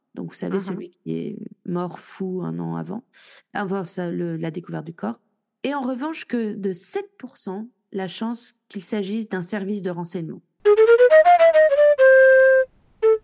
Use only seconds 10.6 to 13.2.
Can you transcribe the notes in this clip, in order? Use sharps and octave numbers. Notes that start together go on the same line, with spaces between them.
G#4
A4
A#4
B4
D#5
F5
E5
D#5
C#5
D5
C5
A4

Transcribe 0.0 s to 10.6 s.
Donc, vous savez, Mhm. celui qui est mort fou un an avant, avant ça, le- la découverte du corps. Et en revanche, que de 7%, la chance qu'il s'agisse d'un service de renseignement.